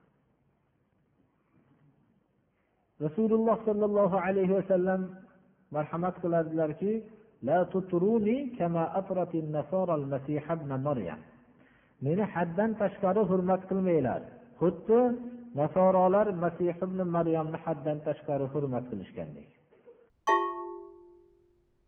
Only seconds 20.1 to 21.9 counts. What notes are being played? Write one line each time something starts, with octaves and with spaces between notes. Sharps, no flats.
F4 G4 E5 A5 C#6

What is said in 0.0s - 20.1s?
Rasululloh sollallohu alayhi vasallam marhamat qiladilarki meni haddan tashqari hurmat qilmanglar. Xuddi nasorolar masih ibn maryamni haddan tashqari hurmat qilishgandek.